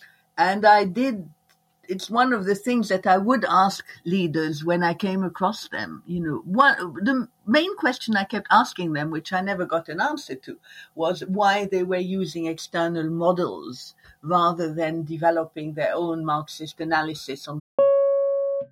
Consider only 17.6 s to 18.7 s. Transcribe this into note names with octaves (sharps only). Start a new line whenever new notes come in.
C#5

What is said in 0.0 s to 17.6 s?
And I did it's one of the things that I would ask leaders when I came across them. You know, the main question I kept asking them, which I never got an answer to, was why they were using external models rather than developing their own Marxist analysis on